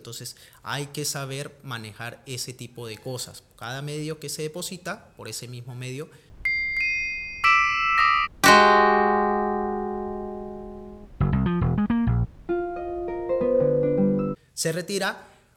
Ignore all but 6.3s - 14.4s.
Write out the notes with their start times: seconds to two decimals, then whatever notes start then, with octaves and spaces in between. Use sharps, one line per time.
6.45 C7
6.77 C7 D#7
7.44 D6 E6 B6 D7 E7
7.98 D6 D#6 A#6
8.44 G#3 F#4 G4
11.20 F#1
11.32 C2
11.46 F3
11.61 E1
11.78 G#3
11.90 A#3
12.07 A#1
12.49 F4
12.76 D#5
13.08 A#4
13.29 C5
13.41 B3
13.60 D3
13.83 D4
13.97 G3
14.19 E6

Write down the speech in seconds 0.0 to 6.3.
Entonces hay que saber manejar ese tipo de cosas. Cada medio que se deposita, por ese mismo medio,